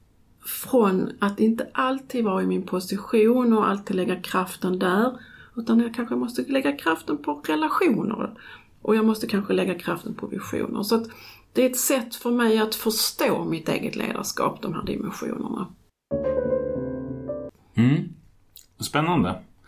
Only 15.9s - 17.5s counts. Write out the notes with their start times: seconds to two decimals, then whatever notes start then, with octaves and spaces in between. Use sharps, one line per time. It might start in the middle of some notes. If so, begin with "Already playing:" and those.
16.11 D2 C#5
16.24 C5
16.37 B4
16.43 D2
16.50 C5
16.75 C3
17.07 C3
17.28 D5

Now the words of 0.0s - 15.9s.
från att inte alltid vara i min position och alltid lägga kraften där utan jag kanske måste lägga kraften på relationer. Och jag måste kanske lägga kraften på visioner. Så att det är ett sätt för mig att förstå mitt eget ledarskap, de här dimensionerna.